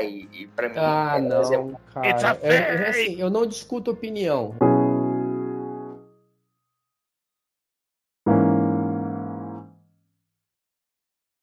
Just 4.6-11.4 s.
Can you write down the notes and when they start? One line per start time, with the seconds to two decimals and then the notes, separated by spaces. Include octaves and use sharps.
4.61 B2 F#3 C#4 E4 G#4
8.26 G#2 E3 A#3 C#4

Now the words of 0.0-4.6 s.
E, e pra mim. Ah, é não, exemplo. cara. É, é, assim, eu não discuto opinião.